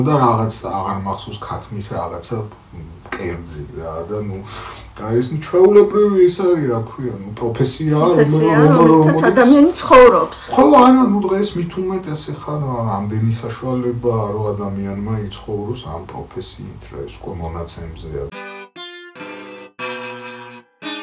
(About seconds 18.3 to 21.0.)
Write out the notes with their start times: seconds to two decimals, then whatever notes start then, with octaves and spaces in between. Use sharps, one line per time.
18.32 G3 B3
18.76 F4
19.15 G2 B2
19.79 A#2
20.82 G#3 D4 D#4